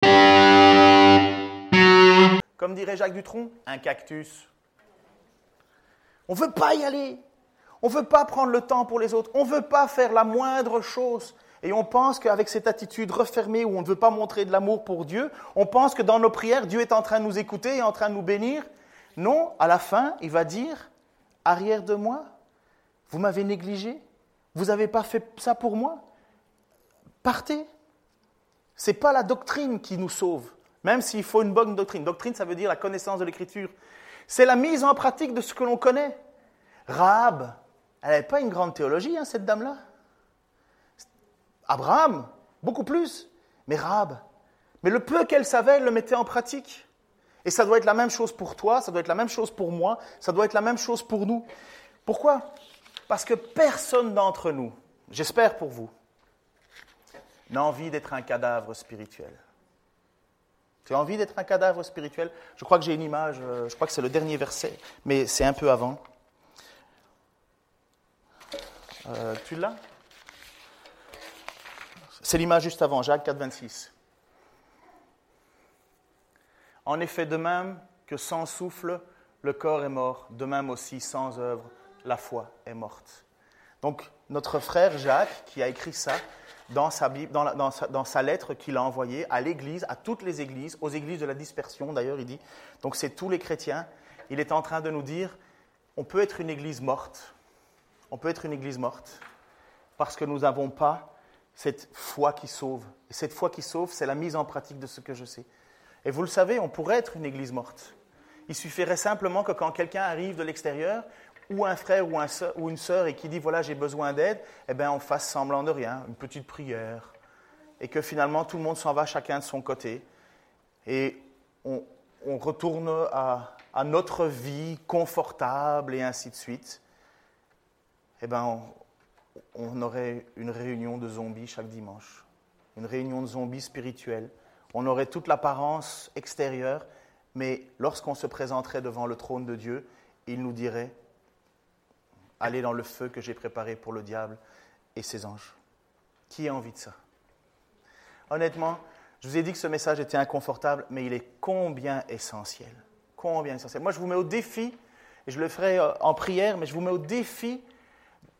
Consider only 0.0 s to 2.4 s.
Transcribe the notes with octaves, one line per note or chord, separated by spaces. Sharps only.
D4 G4
F#3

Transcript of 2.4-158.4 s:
Comme dirait Jacques Dutronc, un cactus. On ne veut pas y aller. On ne veut pas prendre le temps pour les autres. On ne veut pas faire la moindre chose et on pense qu'avec cette attitude refermée où on ne veut pas montrer de l'amour pour Dieu, on pense que dans nos prières, Dieu est en train de nous écouter et en train de nous bénir. Non, à la fin, il va dire, arrière de moi, vous m'avez négligé, vous n'avez pas fait ça pour moi, partez. Ce n'est pas la doctrine qui nous sauve, même s'il faut une bonne doctrine. Doctrine, ça veut dire la connaissance de l'Écriture. C'est la mise en pratique de ce que l'on connaît. Rahab, elle n'avait pas une grande théologie, hein, cette dame-là. Abraham, beaucoup plus, mais Rahab. Mais le peu qu'elle savait, elle le mettait en pratique. Et ça doit être la même chose pour toi, ça doit être la même chose pour moi, ça doit être la même chose pour nous. Pourquoi? Parce que personne d'entre nous, j'espère pour vous, n'a envie d'être un cadavre spirituel. Tu as envie d'être un cadavre spirituel? Je crois que j'ai une image, euh, je crois que c'est le dernier verset, mais c'est un peu avant. Euh, tu l'as? C'est l'image juste avant, Jacques 4, 26. En effet, de même que sans souffle, le corps est mort, de même aussi sans œuvre, la foi est morte. Donc, notre frère Jacques, qui a écrit ça dans sa, dans, dans sa lettre qu'il a envoyée à l'Église, à toutes les églises, aux églises de la dispersion d'ailleurs, il dit, donc c'est tous les chrétiens, il est en train de nous dire, on peut être une Église morte, on peut être une Église morte, parce que nous n'avons pas cette foi qui sauve. Et cette foi qui sauve, c'est la mise en pratique de ce que je sais. Et vous le savez, on pourrait être une église morte. Il suffirait simplement que quand quelqu'un arrive de l'extérieur, ou un frère ou, un ou, une sœur, et qui dit voilà, j'ai besoin d'aide, eh bien, on fasse semblant de rien, une petite prière. Et que finalement, tout le monde s'en va chacun de son côté. Et on, retourne à, notre vie confortable et ainsi de suite. Eh bien, on aurait une réunion de zombies chaque dimanche, une réunion de zombies spirituels. On aurait toute l'apparence extérieure, mais lorsqu'on se présenterait devant le trône de Dieu, il nous dirait Allez dans le feu que j'ai préparé pour le diable et ses anges. Qui a envie de ça? Honnêtement, je vous ai dit que ce message était inconfortable, mais il est combien essentiel? Combien essentiel? Moi, je vous mets au défi, et je le ferai euh, en prière, mais je vous mets au défi